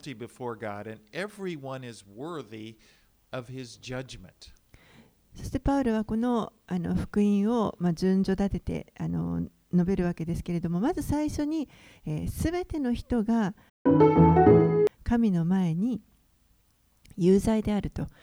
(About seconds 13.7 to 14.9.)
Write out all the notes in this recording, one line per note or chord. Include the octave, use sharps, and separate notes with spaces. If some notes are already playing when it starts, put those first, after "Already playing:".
F#2 D#3 B4
A4
E2 C#3 E3
F#4
A2 E3 G#4